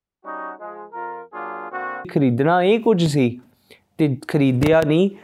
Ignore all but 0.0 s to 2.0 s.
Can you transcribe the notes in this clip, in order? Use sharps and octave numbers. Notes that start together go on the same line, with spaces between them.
G3 C#4 D#4 F#4
F3 G#3
F2 F4 A#4
F#3 A#3 D4 F4 G#4
D3 A#3 C4 F#4